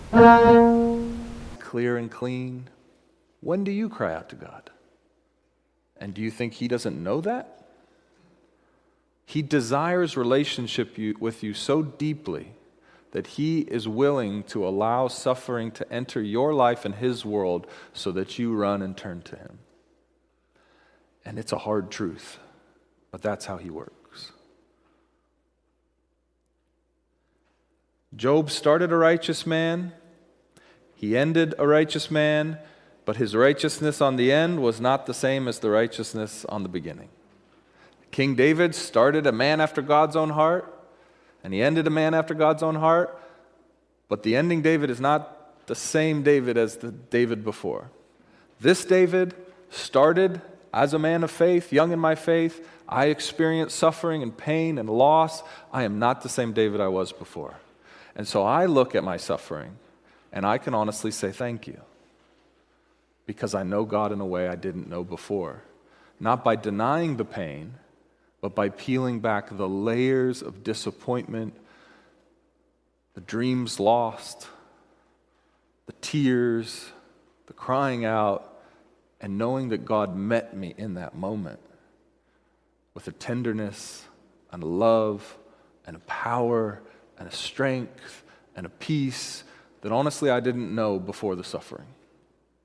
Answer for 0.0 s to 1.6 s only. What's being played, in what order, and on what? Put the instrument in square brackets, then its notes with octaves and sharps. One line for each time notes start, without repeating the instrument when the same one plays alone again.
[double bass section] A#3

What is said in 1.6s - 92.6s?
clear and clean? When do you cry out to God? And do you think He doesn't know that? He desires relationship with you so deeply that He is willing to allow suffering to enter your life and His world so that you run and turn to Him. And it's a hard truth, but that's how He works. Job started a righteous man, he ended a righteous man, but his righteousness on the end was not the same as the righteousness on the beginning. King David started a man after God's own heart, and he ended a man after God's own heart, but the ending David is not the same David as the David before. This David started as a man of faith, young in my faith. I experienced suffering and pain and loss. I am not the same David I was before. And so I look at my suffering and I can honestly say thank you because I know God in a way I didn't know before. Not by denying the pain, but by peeling back the layers of disappointment, the dreams lost, the tears, the crying out, and knowing that God met me in that moment with a tenderness and a love and a power and a strength and a peace that honestly I didn't know before the suffering.